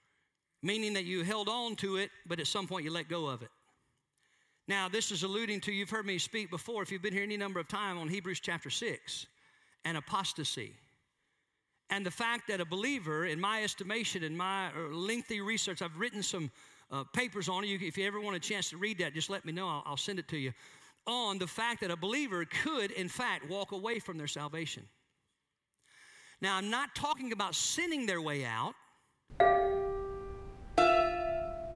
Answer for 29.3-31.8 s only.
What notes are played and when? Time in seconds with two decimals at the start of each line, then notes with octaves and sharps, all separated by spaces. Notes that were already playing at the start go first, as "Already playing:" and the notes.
29.40 G4 F5
30.78 F4 E5